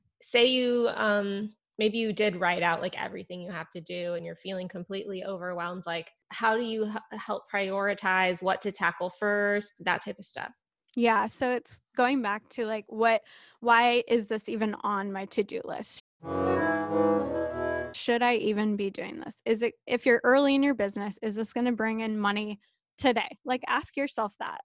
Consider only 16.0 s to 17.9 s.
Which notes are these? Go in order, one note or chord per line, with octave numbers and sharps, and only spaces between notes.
F#2 C#3 E3
F#4
G#2 E3 E4
G#2 E3
E2 B2 C#4
E4
E2 B2 E4